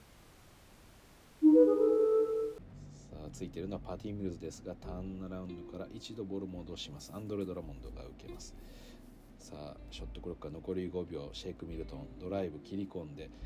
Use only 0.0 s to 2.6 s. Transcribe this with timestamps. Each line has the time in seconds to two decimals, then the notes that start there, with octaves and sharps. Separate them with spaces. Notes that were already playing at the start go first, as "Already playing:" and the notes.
1.43 D#4
1.54 B4
1.66 G#4
1.78 A4